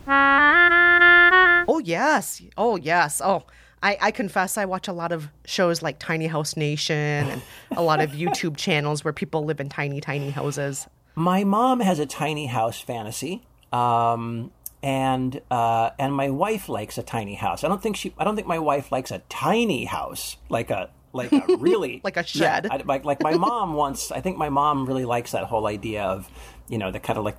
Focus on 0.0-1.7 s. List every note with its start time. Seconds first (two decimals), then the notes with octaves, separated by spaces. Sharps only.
0.09 C#4
0.39 D4
0.54 F4
0.70 F4
1.00 F4
1.31 F#4
1.46 F4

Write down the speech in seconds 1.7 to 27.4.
Oh, yes. Oh, yes. Oh, I, I confess I watch a lot of shows like Tiny House Nation and a lot of YouTube channels where people live in tiny, tiny houses. My mom has a tiny house fantasy. Um, and uh, and my wife likes a tiny house. I don't think she. I don't think my wife likes a tiny house, like a like a really Like a shed. Yeah, I, like like my mom wants. I think my mom really likes that whole idea of, you know, the kind of like